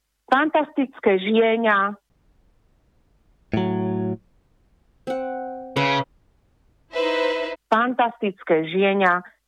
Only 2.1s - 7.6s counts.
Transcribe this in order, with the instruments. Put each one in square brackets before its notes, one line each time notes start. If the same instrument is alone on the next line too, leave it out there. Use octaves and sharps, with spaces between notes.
[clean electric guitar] A2 F#3
[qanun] C4 F#5
[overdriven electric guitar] C#3 [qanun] C#4 B4 E5
[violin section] D#4 E4 B4 C5 E5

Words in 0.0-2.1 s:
fantastické žienia,